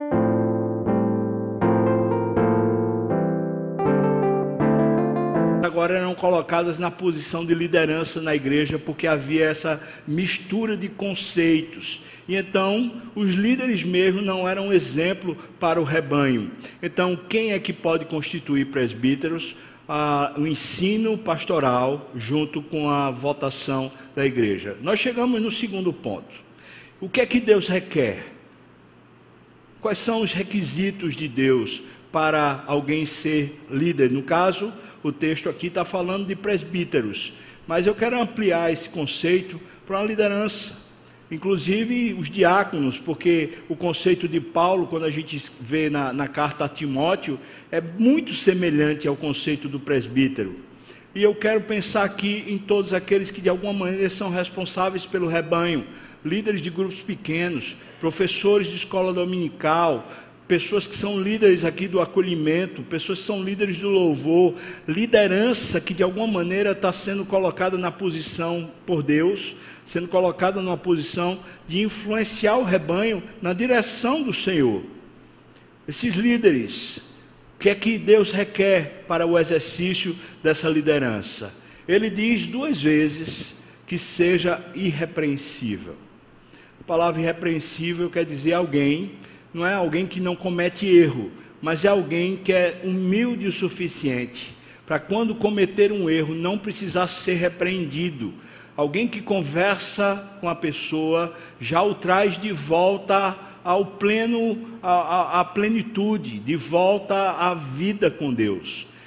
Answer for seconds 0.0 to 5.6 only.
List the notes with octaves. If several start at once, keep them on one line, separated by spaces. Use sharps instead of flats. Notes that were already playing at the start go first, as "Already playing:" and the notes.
Already playing: D4
A2 F3 C4
A2 G3 C4
A2 F3 C4 A#4
C5
A#4
A2 F3 A#3 A4
E3 G3 C4
G4
D3 G3 C4 A4
A4
G4
D3 A3 C4 E4
E4
F4
F4
E3 A3 C4 E4